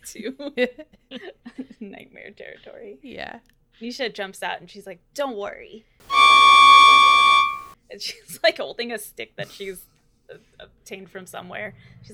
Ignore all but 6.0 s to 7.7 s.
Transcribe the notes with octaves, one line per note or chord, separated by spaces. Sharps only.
C#6 D6